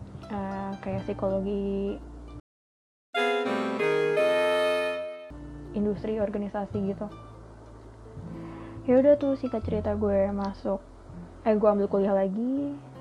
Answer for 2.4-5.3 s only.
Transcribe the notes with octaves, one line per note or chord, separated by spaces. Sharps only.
B3 C4 G#4 F5
B2 G3 A3 C4
D#3 G#4
F2 A4 D#5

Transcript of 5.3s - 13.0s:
industri organisasi gitu. Ya udah tuh singkat cerita gue masuk eh gue ambil kuliah lagi